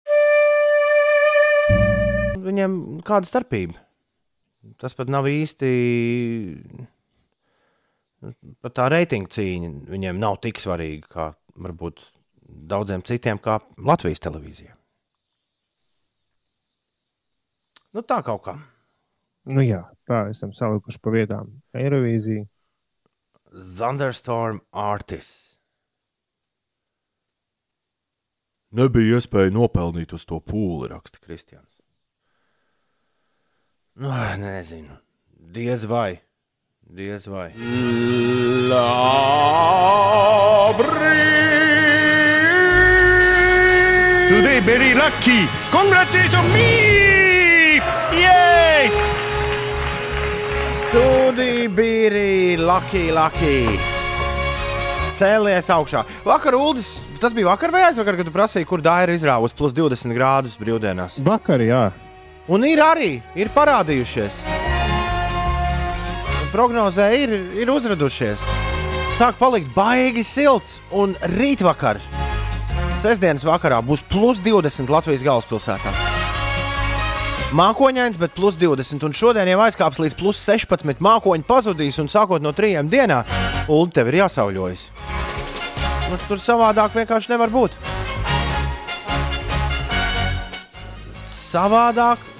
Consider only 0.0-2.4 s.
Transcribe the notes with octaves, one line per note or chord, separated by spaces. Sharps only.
D5
A#1 G#2 F#3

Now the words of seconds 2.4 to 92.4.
viņiem kāda starpība. Tas pat nav īsti. Pat tā reitinga cīņa viņiem nav tik svarīga kā varbūt daudziem citiem, kā Latvijas televīzijā. Nu, tā kaut kā. Nu, jā, tā esam salikuši pa vietām. Eirovīzija. Thunderstorm Artists. Nebija iespēja nopelnīt uz to pūli, raksta Kristians. Nu, nezinu. Diez vai. Diez vai. Labrīt! Today very lucky! Congratulations me! Bija lucky, lucky. Cēlies augšā. Vakar, Uldis, tas bija vakar vai aizvakar, kad tu prasīji, kur dāra izrāvus plus 20 grādus brīvdienās. Vakar, jā. Un ir arī ir parādījušies. Prognozē ir, ir uzradušies. Sāk palikt baigi silts, un rītvakar, sestdienas vakarā, būs plus 20 Latvijas galvaspilsētā. Mākoņains, bet plus 20, un šodien jau aizkāps līdz plus 16. Mākoņi pazudīs, un sākot no trījiem dienā, Ulu tev ir jāsauļojas. Nu, tur savādāk vienkārši nevar būt. Savādāk